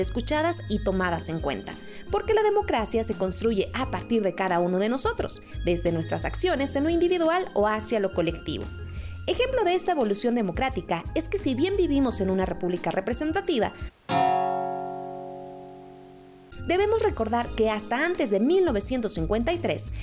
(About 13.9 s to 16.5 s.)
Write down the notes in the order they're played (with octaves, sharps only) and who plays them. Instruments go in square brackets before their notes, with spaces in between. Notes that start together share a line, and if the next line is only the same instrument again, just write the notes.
[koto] C#3 F#3 C#4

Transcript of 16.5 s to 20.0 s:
debemos recordar que hasta antes de 1953,